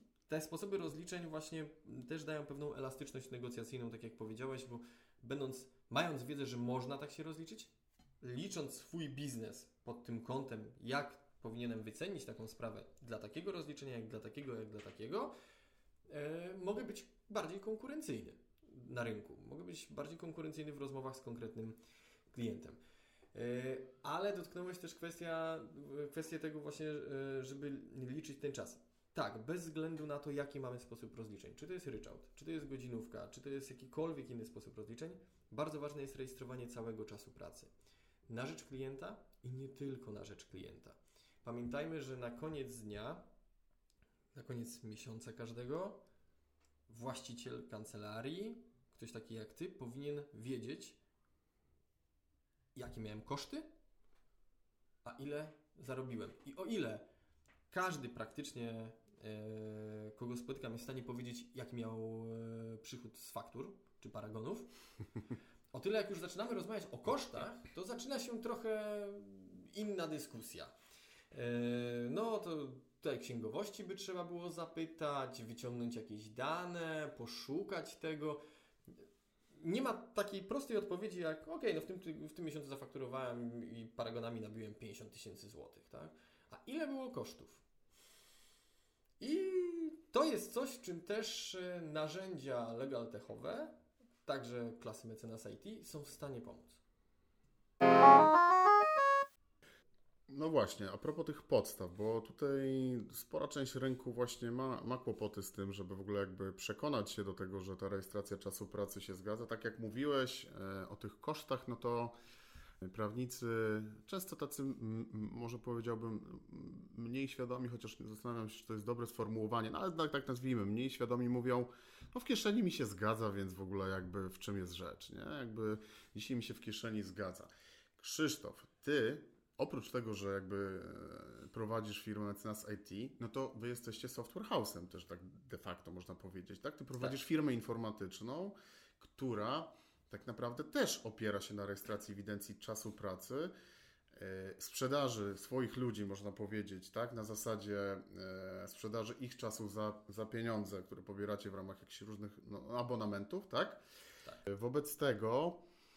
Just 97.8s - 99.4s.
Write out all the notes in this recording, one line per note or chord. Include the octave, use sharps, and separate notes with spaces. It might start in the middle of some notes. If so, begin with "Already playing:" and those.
Already playing: C3 F3 G#3
C4
C#4
D#4
F4
F#4
G#4
D#5
C#5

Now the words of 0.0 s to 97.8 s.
te sposoby rozliczeń właśnie też dają pewną elastyczność negocjacyjną, tak jak powiedziałeś, bo będąc, mając wiedzę, że można tak się rozliczyć, licząc swój biznes pod tym kątem, jak powinienem wycenić taką sprawę dla takiego rozliczenia, jak dla takiego, jak dla takiego, mogę być bardziej konkurencyjny na rynku. Mogę być bardziej konkurencyjny w rozmowach z konkretnym klientem. E, ale dotknąłeś też kwestia, kwestię tego właśnie, e, żeby liczyć ten czas. Tak, bez względu na to, jaki mamy sposób rozliczeń. Czy to jest ryczałt, czy to jest godzinówka, czy to jest jakikolwiek inny sposób rozliczeń, bardzo ważne jest rejestrowanie całego czasu pracy. Na rzecz klienta i nie tylko na rzecz klienta. Pamiętajmy, że na koniec dnia, na koniec miesiąca każdego, właściciel kancelarii, ktoś taki jak ty, powinien wiedzieć, jakie miałem koszty, a ile zarobiłem. I o ile każdy praktycznie, e, kogo spotykam, jest w stanie powiedzieć, jaki miał e, przychód z faktur czy paragonów, o tyle jak już zaczynamy rozmawiać o kosztach, to zaczyna się trochę inna dyskusja. E, no to Tutaj księgowości by trzeba było zapytać, wyciągnąć jakieś dane, poszukać tego. Nie ma takiej prostej odpowiedzi jak, ok, no w tym, w tym miesiącu zafakturowałem i paragonami nabiłem 50 tysięcy złotych, tak? A ile było kosztów? I to jest coś, czym też e, narzędzia legal techowe, także klasy mecenas IT, są w stanie pomóc.